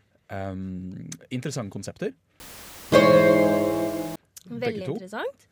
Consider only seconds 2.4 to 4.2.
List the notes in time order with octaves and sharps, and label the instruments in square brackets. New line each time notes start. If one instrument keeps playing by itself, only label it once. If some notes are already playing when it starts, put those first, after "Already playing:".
[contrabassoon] G#2 [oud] E3 C5 C#5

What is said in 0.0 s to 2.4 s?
Um, interessante konsepter.